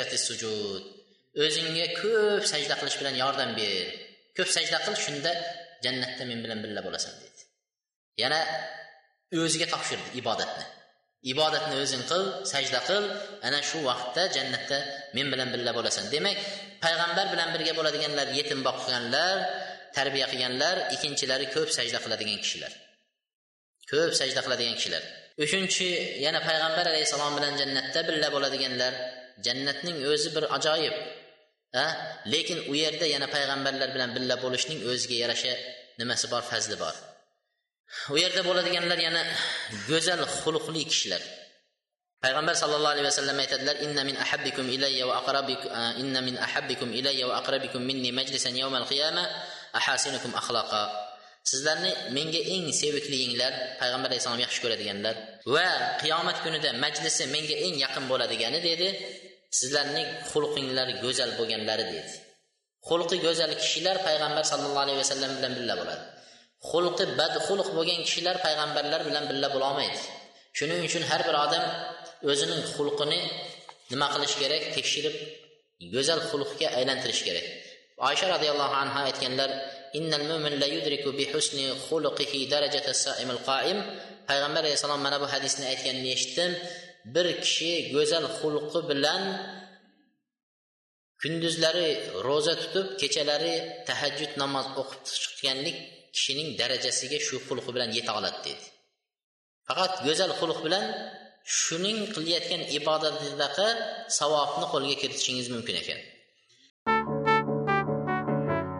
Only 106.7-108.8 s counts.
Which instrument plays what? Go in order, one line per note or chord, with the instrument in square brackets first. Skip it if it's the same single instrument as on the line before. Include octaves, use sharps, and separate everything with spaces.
[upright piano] D2 [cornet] A4
[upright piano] D3 A3 C#4
[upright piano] D2 [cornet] A4
[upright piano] D3 A3 C#4
[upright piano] D2 [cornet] G4
[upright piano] D3 A3 C#4
[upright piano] D2 [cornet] F#4
[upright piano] D3 A3 C#4
[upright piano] F#2 [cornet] E4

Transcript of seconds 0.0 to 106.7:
sujud o'zingga ko'p sajda qilish bilan yordam ber. Ko'p sajda qil shunda jannatda men bilan birga bo'lasan dedi. Yana o'ziga topshirdi ibodatni. Ibodatni o'zing qil sajda qil ana shu vaqtda jannatda men bilan birga bo'lasan. Demak payg'ambar bilan birga bo'ladiganlar yetim boqqanlar tarbiya qilganlar ikkinchilari ko'p sajda qiladigan kishilar. Ko'p sajda qiladigan kishilar. Uchinchi yana payg'ambar alayhissalom bilan jannatda birga bo'ladiganlar jannatning o'zi bir ajoyib a? Lekin u yerda yana payg'ambarlar bilan birga bo'lishning o'ziga yarasha nimasi bor fazli bor. U yerda bo'ladiganlar yana go'zal xulqli kishilar. Payg'ambar sallallohu alayhi vasallam aytadilar inna min ahabbikum ilayya va aqrabikum inna min ahabbikum ilayya va aqrabikum minni majlisan yawmal qiyama ahasinukum akhlaqa. Sizlarni menga eng sevikliginglar payg'ambar alayhissalom yaxshi ko'radiganlar va qiyomat kunida majlisi menga eng yaqin bo'ladigani dedi. Sizlarning xulqinglar go'zal bo'lganlari dedi. Xulqi go'zal kishilar payg'ambar sallallohu alayhi vasallam bilan birga bo'ladi. Xulqi badxulq bo'lgan kishilar payg'ambarlar bilan birga bo'lolmaydi shuning uchun har bir odam o'zining xulqini nima qilish kerak? Tekshirib go'zal xulqga aylantirish kerak. Oysha roziyallohu anhu aytganlar innal mu'min la yudriku bi husni xulqihi darajata saimil qoim payg'ambar alayhissalom mana bu hadisni aytganini eshitdim. Bir kishi go'zal xulqi bilan kunduzlari ro'za tutib kechalari tahajjud namoz o'qib chiqqanlik kishining darajasiga shu xulqi bilan yeta oladi dedi. Faqat go'zal xulq bilan shuning qilayotgan ibodatidagi savobni qo'lga kiritishingiz mumkin ekan.